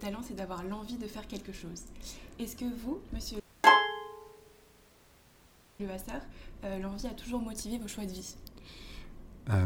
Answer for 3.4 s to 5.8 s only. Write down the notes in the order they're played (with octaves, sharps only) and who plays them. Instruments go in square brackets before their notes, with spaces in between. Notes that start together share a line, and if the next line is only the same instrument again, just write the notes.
[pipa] G#4 A4 C6